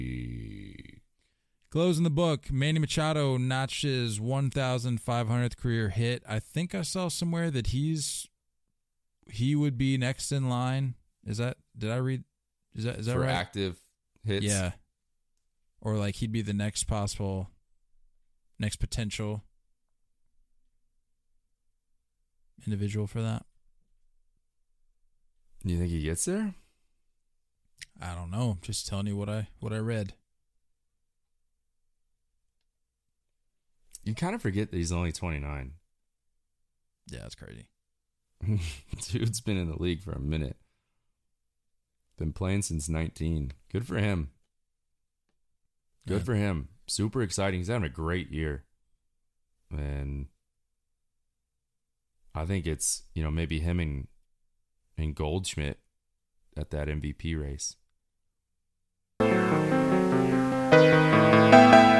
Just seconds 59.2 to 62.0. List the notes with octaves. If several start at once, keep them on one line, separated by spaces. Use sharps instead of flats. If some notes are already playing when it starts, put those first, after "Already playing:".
Already playing: A2 B3 A4 C5
F#3
D#3
C4
F#3
C3
C4
C4
D#3 B4 D#5
D#3
A2
A2
B3 E5 G5
A2 E5 G5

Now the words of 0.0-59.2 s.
Closing the book, Manny Machado notches his 1,500th career hit. I think I saw somewhere that he's he would be next in line. Is that did I read? Is that is that for right? active hits. Yeah. Or like he'd be the next possible, next potential individual for that. Do you think he gets there? I don't know. I'm just telling you what I what I read. You kind of forget that he's only 29. Yeah, that's crazy. Dude's been in the league for a minute. Been playing since 19. Good for him. Good Yeah. for him. Super exciting. He's having a great year. And I think it's, you know, maybe him and and Goldschmidt at that MVP race.